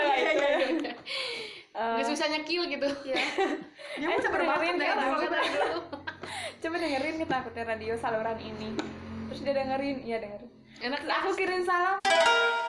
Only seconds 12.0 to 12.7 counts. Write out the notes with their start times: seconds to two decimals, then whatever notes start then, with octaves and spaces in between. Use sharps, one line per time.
12.05 G4
12.10 E4
12.15 B4
12.20 D#4
12.26 A#4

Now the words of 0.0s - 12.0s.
lah, iya itu iya ya. iya. Eh, Gak susah nyekil gitu. Dia eh, mau coba dengerin ya, aku dulu. Coba dengerin kita aku tuh radio saluran ini. Terus dia dengerin, iya dengerin. Enak Terus aku kirim salam